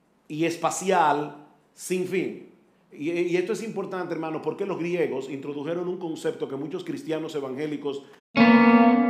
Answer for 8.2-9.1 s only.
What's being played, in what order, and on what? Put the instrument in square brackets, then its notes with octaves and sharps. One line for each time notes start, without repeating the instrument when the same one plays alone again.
[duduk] A#3 [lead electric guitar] B3 C#4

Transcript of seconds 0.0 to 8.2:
y espacial sin fin. Y, esto es importante, hermano, porque los griegos introdujeron un concepto que muchos cristianos evangélicos